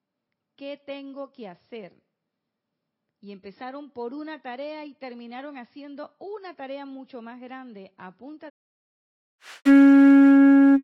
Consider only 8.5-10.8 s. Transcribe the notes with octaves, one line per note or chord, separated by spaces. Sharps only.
C#4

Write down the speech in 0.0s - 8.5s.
¿Qué tengo que hacer? Y empezaron por una tarea y terminaron haciendo una tarea mucho más grande a punta